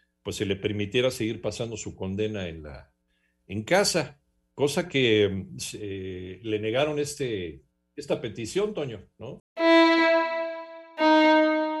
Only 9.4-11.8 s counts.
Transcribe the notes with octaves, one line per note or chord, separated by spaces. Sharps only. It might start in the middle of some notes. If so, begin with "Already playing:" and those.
E4
D#4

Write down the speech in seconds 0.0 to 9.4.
pues se le permitiera seguir pasando su condena en, la, en casa, cosa que eh, le negaron este, esta petición, Toño, ¿no?